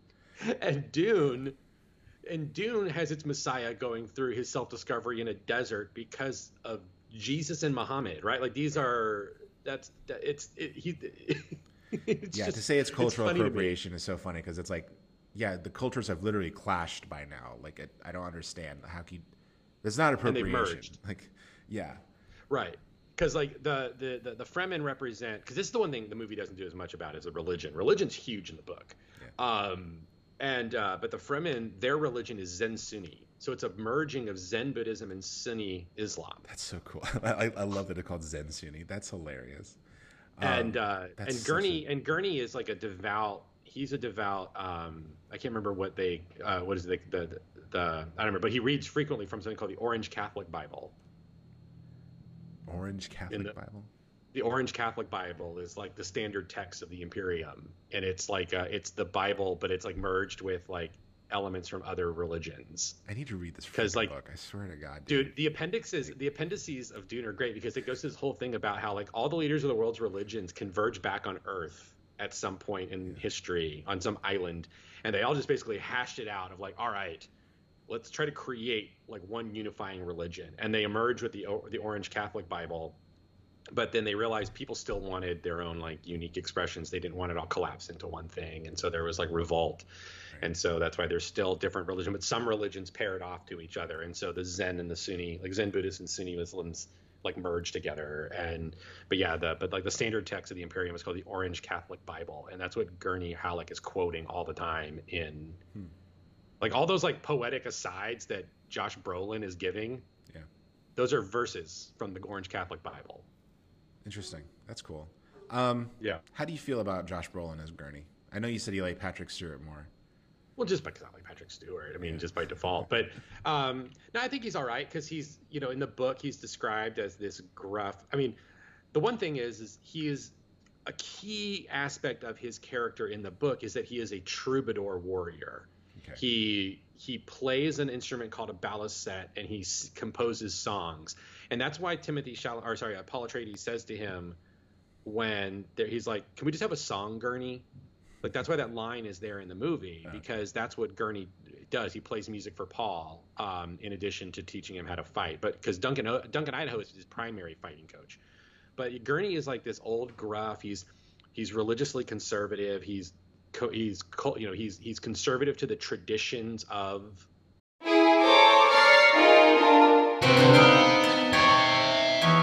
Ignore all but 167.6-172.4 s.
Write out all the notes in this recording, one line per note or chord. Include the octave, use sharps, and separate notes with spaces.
E4 G#4
A4 C5 C#5 A#5 D6
C#5 D5 A#5 F6 A6 C7
D#4 F4 G#4 A#4
D4 F4 A#4
C3 C4 F#4 G4 B4
D3 D4 C5
B3 D#4 F5 G5
A5
C#5 E5 G5
E2 C#5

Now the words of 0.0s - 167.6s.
and Dune, and Dune has its Messiah going through his self discovery in a desert because of Jesus and Muhammad, right? Like these are that's that, it's it, he. it's yeah, just- to say it's cultural me. appropriation is so funny because it's like, yeah, the cultures have literally clashed by now. Like, it, I don't understand how can you, it's not appropriation. merged. Like, yeah, Right. Because like the the the, the Fremen represent because this is the one thing the movie doesn't do as much about is a religion. Religion's huge in the book. Um, and uh, but the Fremen, their religion is Zen Sunni, so it's a merging of Zen Buddhism and Sunni Islam. that's so cool. I, I love that it called Zen Sunni. That's hilarious. and uh, that's and Gurney a- and Gurney is like a devout. He's a devout. Um, I can't remember what they uh, what is it, the, the the I don't remember, but he reads frequently from something called the Orange Catholic Bible. Orange Catholic the- Bible. the Orange Catholic Bible is like the standard text of the Imperium, and it's like uh, it's the Bible, but it's like merged with like elements from other religions. I need to read this 'Cause, freaking like- book. I swear to God, Dude, the appendixes, the appendices of Dune are great because it goes to this whole thing about how like all the leaders of the world's religions converge back on Earth at some point in history on some island, and they all just basically hashed it out of like, all right, let's try to create like one unifying religion, and they emerge with the the Orange Catholic Bible. But then they realized people still wanted their own like unique expressions. They didn't want it all collapse into one thing, and so there was like revolt, and so that's why there's still different religion. But some religions paired off to each other, and so the Zen and the Sunni, like Zen Buddhists and Sunni Muslims, like merged together. And but yeah, the but like the standard text of the Imperium is called the Orange Catholic Bible, and that's what Gurney Halleck is quoting all the time in like all those like poetic asides that Josh Brolin is giving. Yeah, Those are verses from the Orange Catholic Bible. interesting. That's cool. Um, Yeah. how do you feel about Josh Brolin as Gurney? I know you said you like Patrick Stewart more. Well, just because I like Patrick Stewart. I mean, just by default. But um, no, I think he's all right because he's, you know, in the book he's described as this gruff. I mean, the one thing is, is he is a key aspect of his character in the book is that he is a troubadour warrior. Okay. He he plays an instrument called a baliset and he s- composes songs, and that's why Timothée Chal- or sorry, uh, Paul Atreides says to him when there, he's like, "Can we just have a song, Gurney?" Like that's why that line is there in the movie because that's what Gurney does. He plays music for Paul um, in addition to teaching him how to fight. But because Duncan Duncan Idaho is his primary fighting coach, but Gurney is like this old gruff. He's he's religiously conservative. He's co- he's you know he's he's conservative to the traditions of